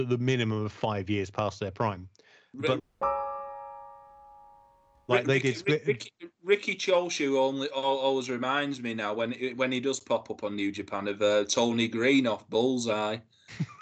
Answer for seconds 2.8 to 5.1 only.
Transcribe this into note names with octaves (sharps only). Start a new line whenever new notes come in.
C#5 G#5 A#5 D6 E6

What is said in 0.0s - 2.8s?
at the minimum of five years past their prime. but,